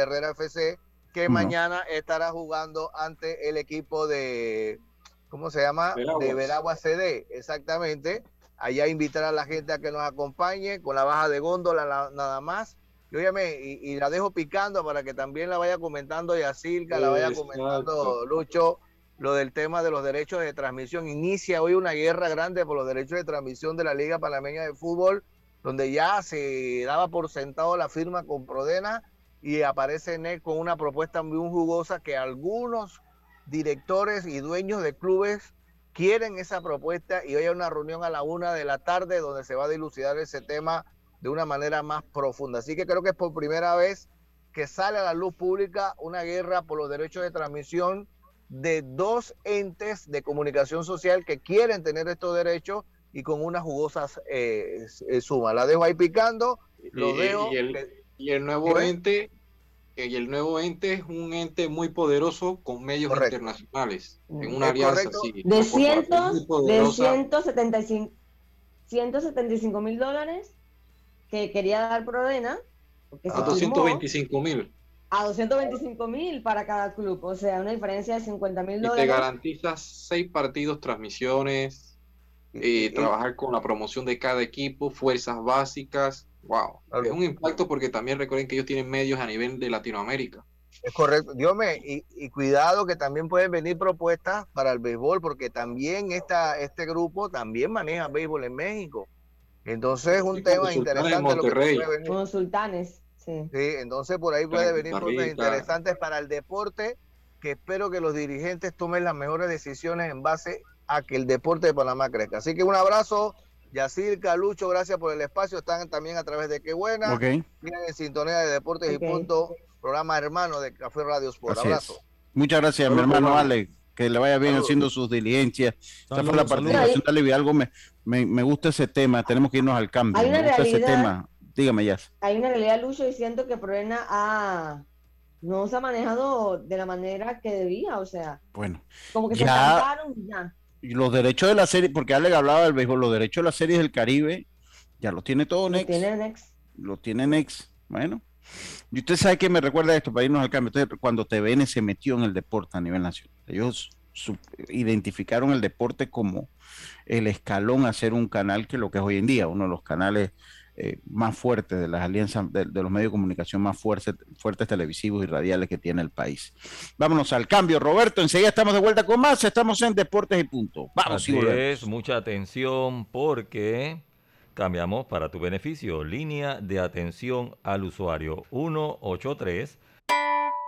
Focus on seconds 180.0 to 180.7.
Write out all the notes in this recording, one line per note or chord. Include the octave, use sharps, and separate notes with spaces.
D4 B5